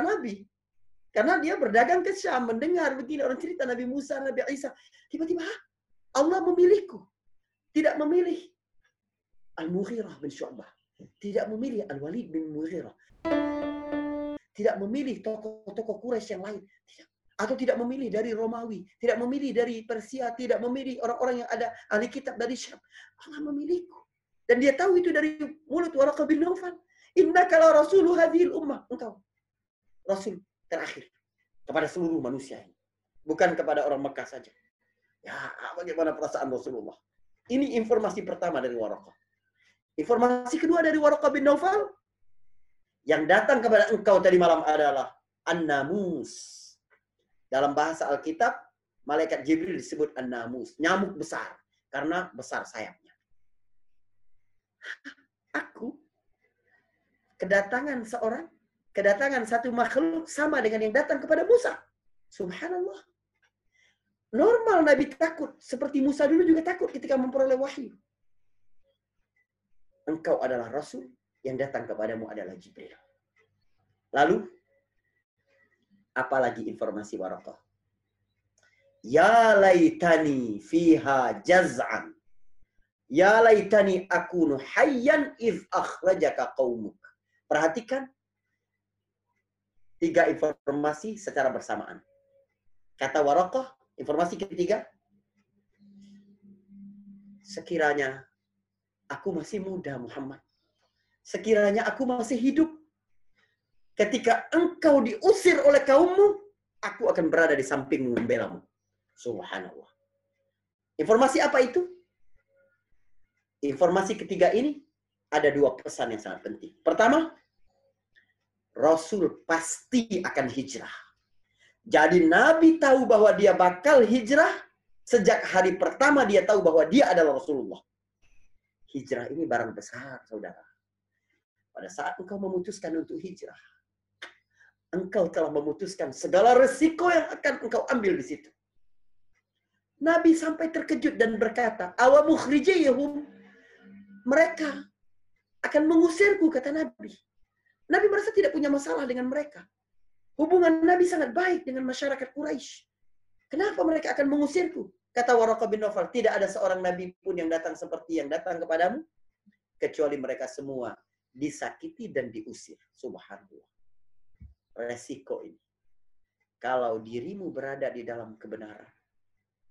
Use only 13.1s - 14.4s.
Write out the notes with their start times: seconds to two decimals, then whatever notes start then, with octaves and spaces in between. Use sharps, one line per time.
13.25 E4
13.31 D4
13.62 D4
13.92 D4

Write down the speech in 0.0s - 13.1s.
nabi. Karena dia berdagang ke Syam, mendengar begini orang cerita Nabi Musa, Nabi Isa. Tiba-tiba Allah memilihku. Tidak memilih Al-Mughirah bin Syu'bah. Tidak memilih Al-Walid bin Mughirah.